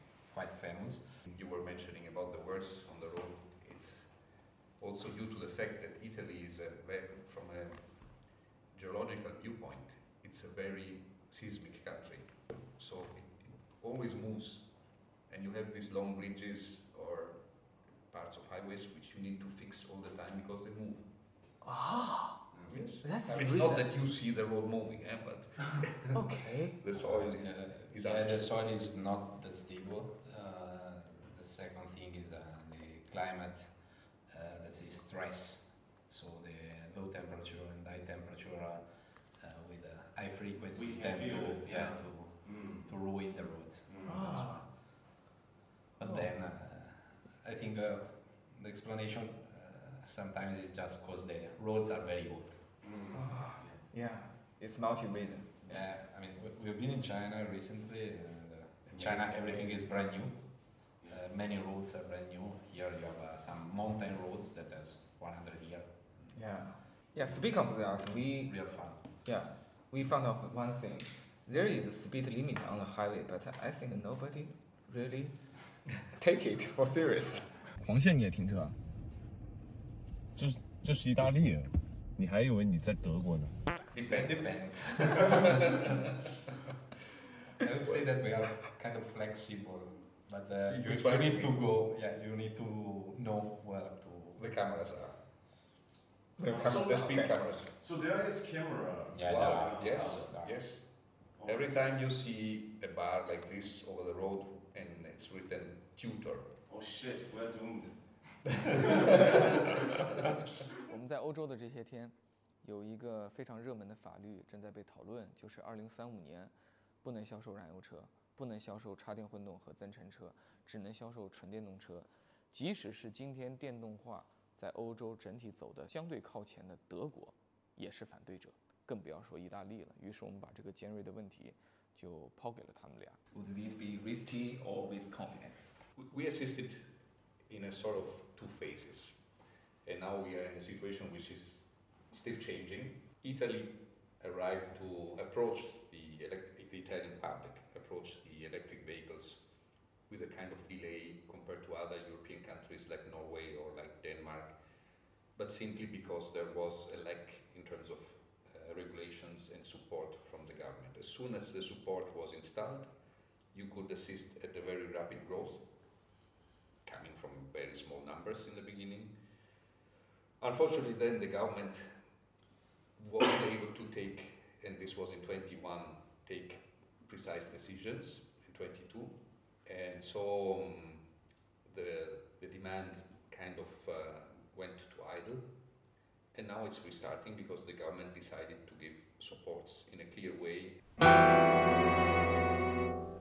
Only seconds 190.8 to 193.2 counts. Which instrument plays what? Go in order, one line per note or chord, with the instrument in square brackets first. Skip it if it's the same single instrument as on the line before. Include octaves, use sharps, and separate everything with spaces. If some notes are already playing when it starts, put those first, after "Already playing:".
[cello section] F2 B3 F#4 [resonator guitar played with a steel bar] E3 G3 G5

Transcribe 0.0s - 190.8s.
quite famous. You were mentioning about the words on the road. It's also due to the fact that Italy is a very, from a geological viewpoint, it's a very seismic country. So it, it always moves, and you have these long bridges or parts of highways which you need to fix all the time because they move. Ah. Yes. That's I mean, it's not that you see the road moving, eh, but okay. the soil is, uh, is yeah, the soil is not that stable. Uh, the second thing is uh, the climate, uh, let's say stress so the low temperature and high temperature uh, with a high frequency tend to, yeah, to, mm. to ruin the road. Mm. Ah. But oh. then uh, I think uh, the explanation uh, sometimes is just because the roads are very old. Yeah, it's multi-reason. Yeah, I mean, we- we've been in China recently, and uh, in China everything is brand new. Uh, many roads are brand new. Here you have uh, some mountain roads that has 100 years. Yeah. Yeah, speak of that, we Real fun. yeah, we found out one thing. There is a speed limit on the highway, but I think nobody really take it for serious. 黄线你也停车啊？这是这是意大利，你还以为你在德国呢？Depends. Depends. I would say that we are kind of flexible, but uh, You you, try you to need be. to go. Yeah, you need to know where to. The cameras are. The camera- The speed okay. cameras. So there is camera. Yeah, Wow. there are. Yes, there are. yes. Oh, Every time you see a bar like this over the road and it's written tutor, Oh shit, we're doomed. 我们在欧洲的这些天，有一个非常热门的法律正在被讨论，就是二零三五年不能销售燃油车，不能销售插电混动和增程车，只能销售纯电动车。即使是今天电动化在欧洲整体走的相对靠前的德国，也是反对者，更不要说意大利了。于是我们把这个尖锐的问题就抛给了他们俩。Would it be risky or with confidence? we- we assisted in a sort of two phases. And now we are in a situation which is still changing. Italy arrived to approach the, elec- the Italian public, approach the electric vehicles with a kind of delay compared to other European countries like Norway or like Denmark, but simply because there was a lack in terms of uh, regulations and support from the government. As soon as the support was installed, you could assist at a very rapid growth, coming from very small numbers in the beginning. Unfortunately, then the government wasn't able to take, and this was in 21, take precise decisions in 22, and so um, the the demand kind of uh, went to idle, and now it's restarting because the government decided to give supports in a clear way.